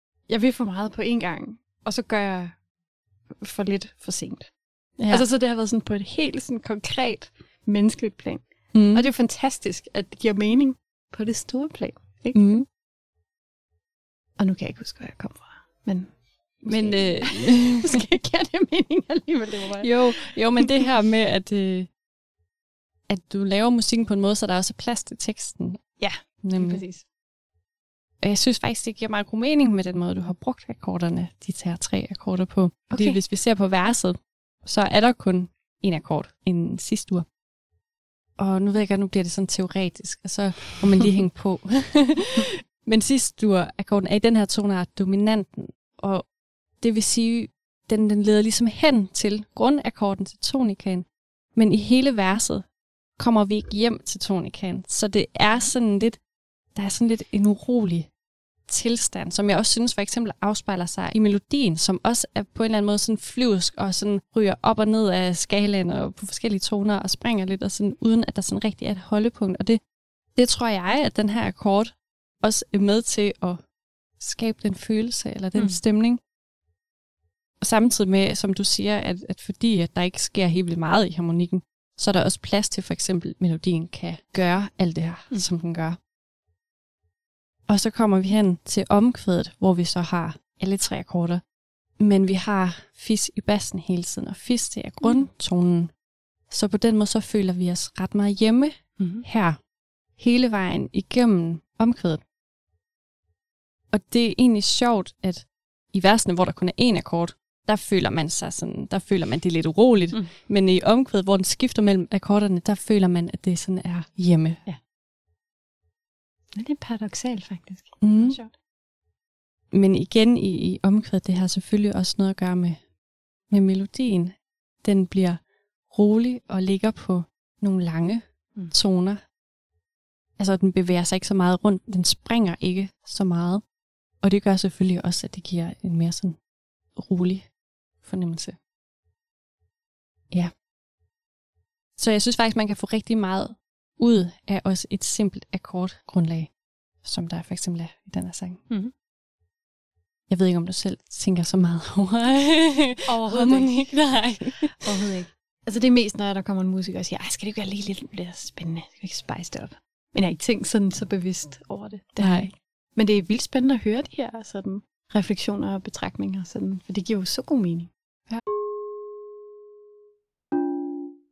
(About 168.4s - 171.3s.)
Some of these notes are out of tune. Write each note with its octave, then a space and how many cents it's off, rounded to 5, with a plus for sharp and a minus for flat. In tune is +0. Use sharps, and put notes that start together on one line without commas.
G#4 +0 C6 +40
D4 -30 F4 +10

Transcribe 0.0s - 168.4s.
Jeg vil for meget på én gang, og så gør jeg for lidt for sent. Ja. Altså så det har været sådan på et helt sådan konkret menneskeligt plan. mm. Og det er jo fantastisk, at det giver mening på det store plan. Ikke? mm. Og nu kan jeg ikke huske, hvor jeg kom fra. Men Men, måske, øh, måske giver det mening alligevel. Det var bare. Jo, jo, men det her med, at, øh, at du laver musikken på en måde, så der også er plads til teksten. Ja, Nemlig. Præcis. Og jeg synes faktisk, det giver meget god mening med den måde, du har brugt akkorderne, de her tre akkorder på. Fordi Okay. hvis vi ser på verset, så er der kun en akkord, en sidste uge. Og nu ved jeg godt, nu bliver det sådan teoretisk, og så må man lige hænge på. Men sidste ur, akkorden er i den her tonart dominanten, og det vil sige, den, den leder ligesom hen til grundakkorden til tonikaen, men i hele verset kommer vi ikke hjem til tonikaen. Så det er sådan lidt, der er sådan lidt en urolig tilstand, som jeg også synes for eksempel afspejler sig i melodien, som også er på en eller anden måde sådan flyvsk og sådan ryger op og ned af skalaen og på forskellige toner og springer lidt, og sådan, uden at der sådan rigtig er et holdepunkt. Og det det tror jeg, at den her akkord også er med til at skabe den følelse eller den Mm. stemning. Og samtidig med, som du siger, at, at fordi at der ikke sker helt vildt meget i harmonikken, så er der også plads til for eksempel, at melodien kan gøre alt det her, mm. som den gør. Og så kommer vi hen til omkvædet, hvor vi så har alle tre akkorder. Men vi har fis i bassen hele tiden, og fis det er grundtonen. Så på den måde så føler vi os ret meget hjemme Mm-hmm. her, hele vejen igennem omkvædet. Og det er egentlig sjovt, at i versene, hvor der kun er én akkord, der føler man sig sådan, der føler man det lidt uroligt. Mm. Mm. Men i omkvædet, hvor den skifter mellem akkorderne, der føler man, at det sådan er hjemme. Det er paradoxalt, faktisk. Mm. Det er sjovt. Men igen i, i omkvædet, det har selvfølgelig også noget at gøre med, med melodien. Den bliver rolig og ligger på nogle lange Mm. mm. toner. Altså, den bevæger sig ikke så meget rundt. Den springer ikke så meget. Og det gør selvfølgelig også, at det giver en mere sådan rolig fornemmelse. Ja. Så jeg synes faktisk, man kan få rigtig meget ud af også et simpelt akkordgrundlag, som der for eksempel er i den her sang. Mhm. Jeg ved ikke, om du selv tænker så meget over Overhovedet harmonik. Nej. Overhovedet ikke. Altså det er mest, når der kommer en musiker og siger, Ej, skal det ikke være lige lidt mere spændende? Skal vi ikke spice det op? Men jeg har ikke tænkt sådan så bevidst over det. det Nej. ikke. Men det er vildt spændende at høre de her sådan, refleksioner og betragtninger, sådan, for det giver jo så god mening.